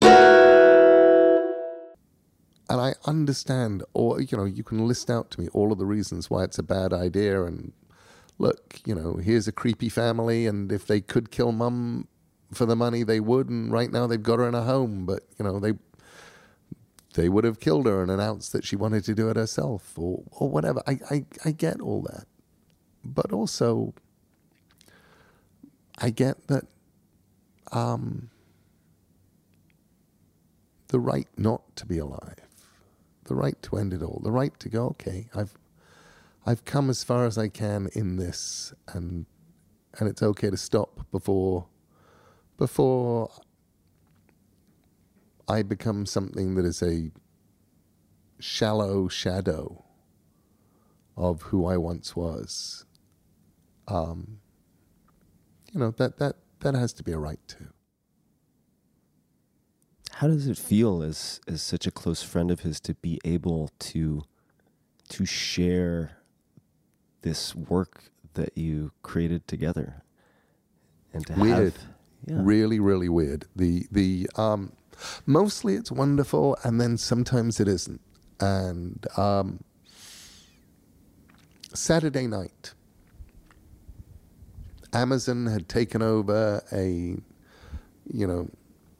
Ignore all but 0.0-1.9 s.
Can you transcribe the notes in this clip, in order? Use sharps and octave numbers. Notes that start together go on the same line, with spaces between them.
E4 F#4 A#4 B4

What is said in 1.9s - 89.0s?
and I understand, or, you know, you can list out to me all of the reasons why it's a bad idea. And look, you know, here's a creepy family, and if they could kill mum for the money they would, and right now they've got her in a home, but you know they they would have killed her and announced that she wanted to do it herself or or whatever. I I, I get all that, but also I get that um, the right not to be alive, the right to end it all, the right to go. Okay, I've I've come as far as I can in this, and and it's okay to stop before before I become something that is a shallow shadow of who I once was. Um, you know that that that has to be a right too. How does it feel as as such a close friend of his to be able to to share this work that you created together and to weird, have yeah. really, really weird. The the um, mostly it's wonderful, and then sometimes it isn't. And um, Saturday night, Amazon had taken over a you know